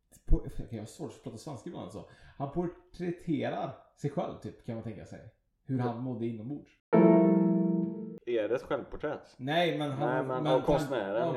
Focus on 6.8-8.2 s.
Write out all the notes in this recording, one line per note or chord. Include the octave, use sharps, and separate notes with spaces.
F3 G3 A3 E4 A4 A#4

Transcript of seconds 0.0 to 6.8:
port, jag har svårt att prata svenska ibland alltså. Han porträtterar sig själv typ, kan man tänka sig. Hur han mådde inombords.